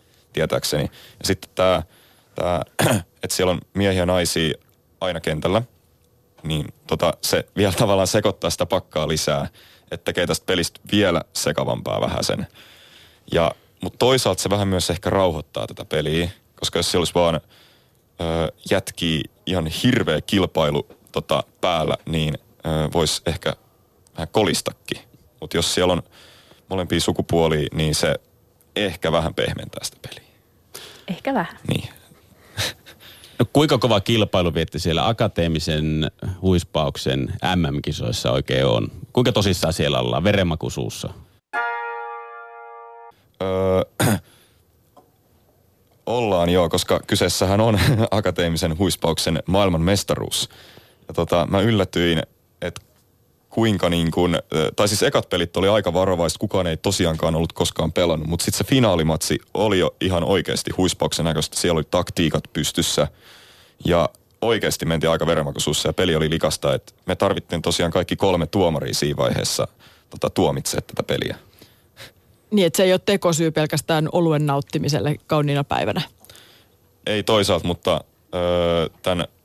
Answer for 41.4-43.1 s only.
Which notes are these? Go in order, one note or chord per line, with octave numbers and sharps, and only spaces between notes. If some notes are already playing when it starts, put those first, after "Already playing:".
A#4 D5 F5 G#5